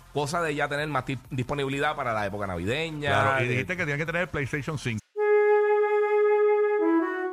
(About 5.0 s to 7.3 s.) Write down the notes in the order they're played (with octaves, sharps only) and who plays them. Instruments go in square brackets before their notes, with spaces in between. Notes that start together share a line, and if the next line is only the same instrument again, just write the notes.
[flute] G#4
E4
F#4